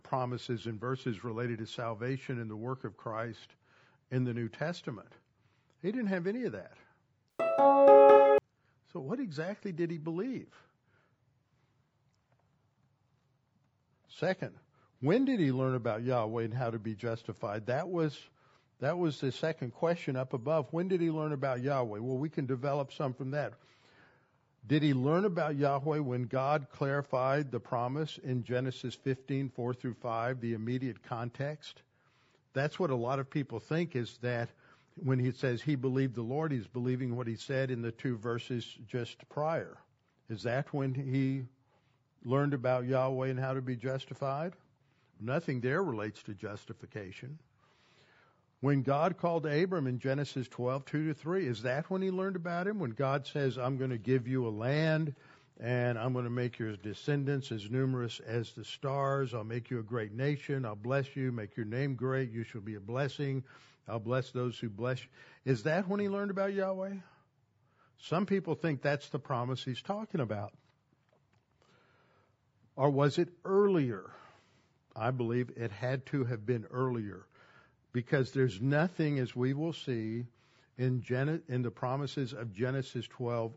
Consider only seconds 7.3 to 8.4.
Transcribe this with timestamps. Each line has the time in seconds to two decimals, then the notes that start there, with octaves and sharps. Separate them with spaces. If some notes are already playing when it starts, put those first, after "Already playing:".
7.39 E5
7.58 C#4
7.87 G#4
8.09 G#4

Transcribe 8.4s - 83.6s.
So what exactly did he believe? Second, when did he learn about Yahweh and how to be justified? That was that was the second question up above. When did he learn about Yahweh? Well, we can develop some from that. Did he learn about Yahweh when God clarified the promise in Genesis 15, 4 through 5, the immediate context? That's what a lot of people think is that when he says he believed the Lord, he's believing what he said in the two verses just prior. Is that when he learned about Yahweh and how to be justified? Nothing there relates to justification. When God called Abram in Genesis 12, 2 to 3, is that when he learned about him? When God says, I'm going to give you a land and I'm going to make your descendants as numerous as the stars. I'll make you a great nation. I'll bless you, make your name great. You shall be a blessing. I'll bless those who bless you. Is that when he learned about Yahweh? Some people think that's the promise he's talking about. Or was it earlier? I believe it had to have been earlier because there's nothing, as we will see, in, Gen- in the promises of Genesis 12,